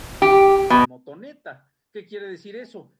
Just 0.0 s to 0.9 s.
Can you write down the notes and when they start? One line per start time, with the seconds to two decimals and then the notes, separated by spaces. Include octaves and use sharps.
0.22 G4
0.70 B2